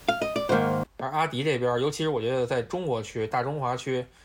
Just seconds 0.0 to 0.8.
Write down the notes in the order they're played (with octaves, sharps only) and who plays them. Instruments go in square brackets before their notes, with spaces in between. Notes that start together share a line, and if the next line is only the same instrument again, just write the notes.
[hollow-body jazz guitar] F5
D#5
D5
G#2 D#3 A#3 C5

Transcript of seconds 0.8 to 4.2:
而阿迪这边，尤其是我觉得在中国区、大中华区，